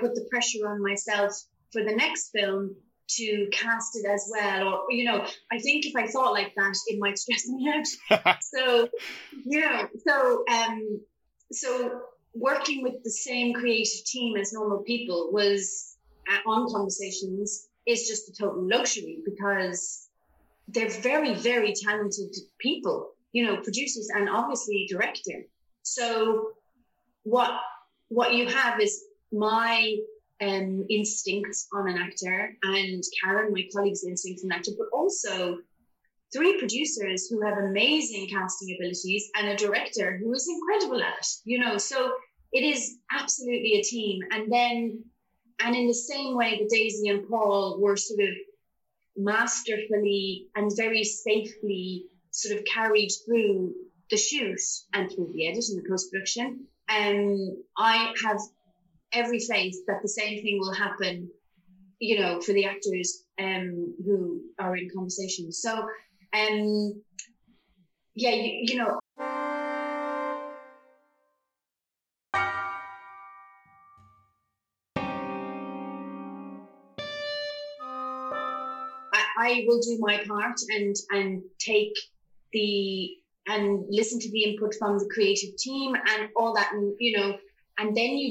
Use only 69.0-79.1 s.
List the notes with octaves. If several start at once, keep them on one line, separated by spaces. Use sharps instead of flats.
C4 D4 A#4 C5
G5 B5 D6 F6 A#6 C#7
G3 C4 C#4 D#4 G4
D5
C4 D#6
D5 E6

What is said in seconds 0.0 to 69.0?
put the pressure on myself for the next film to cast it as well or you know i think if i thought like that it might stress me out so yeah. so um so working with the same creative team as normal people was uh, on conversations is just a total luxury because they're very very talented people you know producers and obviously directing. so what what you have is my um, instincts on an actor and Karen, my colleague's instincts on an actor, but also three producers who have amazing casting abilities and a director who is incredible at it, you know. So it is absolutely a team. And then, and in the same way that Daisy and Paul were sort of masterfully and very safely sort of carried through the shoot and through the edit and the post production, um, I have every faith that the same thing will happen, you know, for the actors um, who are in conversation. So, um, yeah, you, you know,